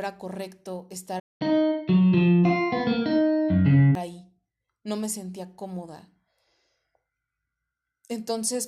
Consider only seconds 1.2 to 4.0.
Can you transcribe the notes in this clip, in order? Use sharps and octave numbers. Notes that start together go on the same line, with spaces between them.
D#4
F#3
F3
F4
B3
A#3
D#4
F#2
C#3